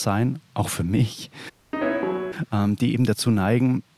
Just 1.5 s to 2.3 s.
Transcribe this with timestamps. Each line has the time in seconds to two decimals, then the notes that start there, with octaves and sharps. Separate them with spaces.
1.73 D#4
1.81 B3 C#4 E4
2.03 F#3